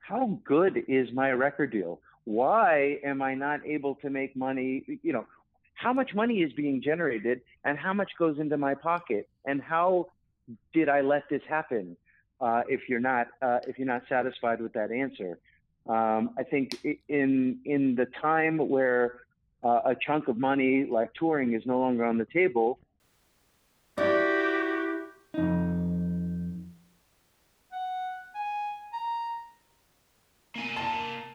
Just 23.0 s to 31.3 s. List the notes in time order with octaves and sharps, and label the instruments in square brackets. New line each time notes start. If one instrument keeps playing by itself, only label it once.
[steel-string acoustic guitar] E4 [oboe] F#4 [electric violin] G4 [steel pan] D5
[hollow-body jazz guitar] F2 D#4
[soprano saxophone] F#5
G#5
A#5
[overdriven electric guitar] A#3 G#5
[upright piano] A5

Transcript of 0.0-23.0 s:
How good is my record deal? Why am I not able to make money? You know, how much money is being generated, and how much goes into my pocket, and how did I let this happen? Uh, if you're not uh, if you're not satisfied with that answer, um, I think in in the time where uh, a chunk of money like touring is no longer on the table,